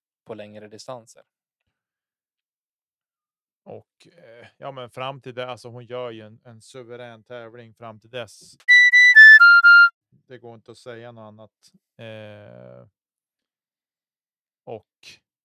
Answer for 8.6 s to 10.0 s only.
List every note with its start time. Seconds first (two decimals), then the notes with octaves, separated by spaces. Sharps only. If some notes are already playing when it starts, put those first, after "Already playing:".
8.69 B6
8.92 B6
9.15 A6
9.40 F6
9.63 F6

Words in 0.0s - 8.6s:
på längre distanser. och eh, ja, men fram till det. Alltså, hon gör ju en, en suverän tävling fram till dess.